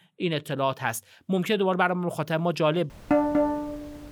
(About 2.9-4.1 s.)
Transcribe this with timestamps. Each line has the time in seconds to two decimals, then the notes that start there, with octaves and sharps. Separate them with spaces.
3.11 D4
3.35 D4